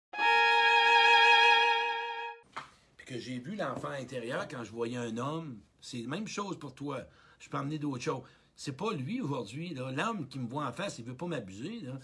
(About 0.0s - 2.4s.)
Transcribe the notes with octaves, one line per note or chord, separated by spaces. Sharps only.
A#4 G#5